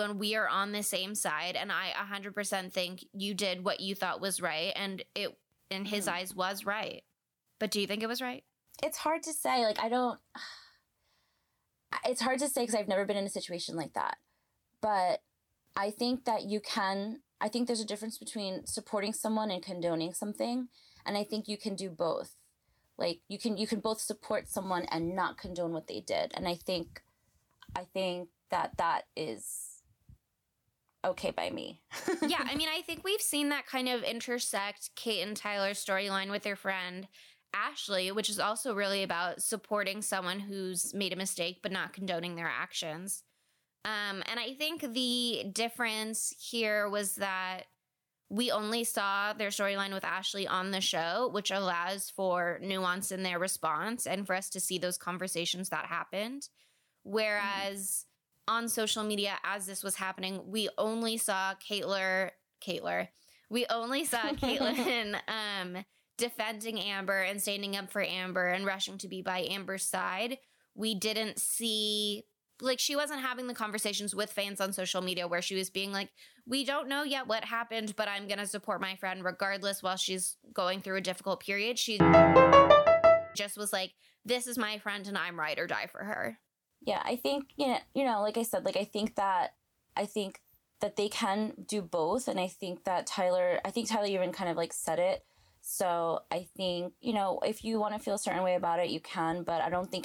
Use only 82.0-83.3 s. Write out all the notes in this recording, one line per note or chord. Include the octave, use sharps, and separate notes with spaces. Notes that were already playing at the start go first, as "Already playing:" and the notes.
Already playing: F2 C#3 E3
E5
C5
C#5
D5
E5
E5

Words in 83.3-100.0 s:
just was like, "This is my friend and I'm ride or die for her." Yeah, I think you know, you know, like I said, like I think that I think that they can do both and I think that Tyler, I think Tyler even kind of like said it. So I think, you know, if you want to feel a certain way about it, you can, but I don't think